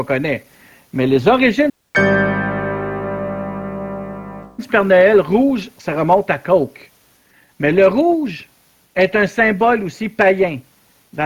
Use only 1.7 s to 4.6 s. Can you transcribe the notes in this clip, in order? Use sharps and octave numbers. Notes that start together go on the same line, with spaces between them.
G#1 G3 D5 G6 A6 C#7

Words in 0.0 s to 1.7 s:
connaît. Mais les origines